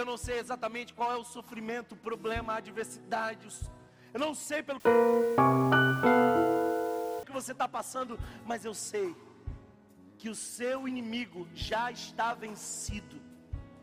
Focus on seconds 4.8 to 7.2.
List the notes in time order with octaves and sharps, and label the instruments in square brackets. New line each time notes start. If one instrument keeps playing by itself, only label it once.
[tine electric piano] A#3 B4 [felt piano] A#4
[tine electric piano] C3 [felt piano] G#5 C#6 D6
[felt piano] D6 F#6
[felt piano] B3 [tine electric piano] A4 B4 F5
[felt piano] E4